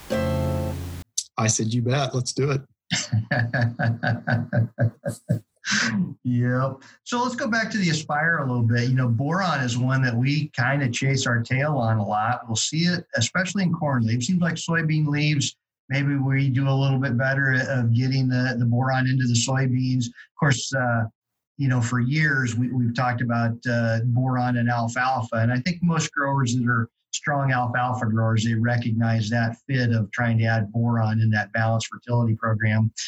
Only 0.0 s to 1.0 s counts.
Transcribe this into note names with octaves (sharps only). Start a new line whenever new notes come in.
F2 A2 C#3 C5 E5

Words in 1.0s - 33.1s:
I said, "You bet, let's do it." yep. So let's go back to the Aspire a little bit. You know, boron is one that we kind of chase our tail on a lot. We'll see it, especially in corn leaves. Seems like soybean leaves, maybe we do a little bit better of getting the, the boron into the soybeans. Of course, uh, you know, for years we, we've talked about uh, boron and alfalfa. And I think most growers that are strong alfalfa growers, they recognize that fit of trying to add boron in that balanced fertility program.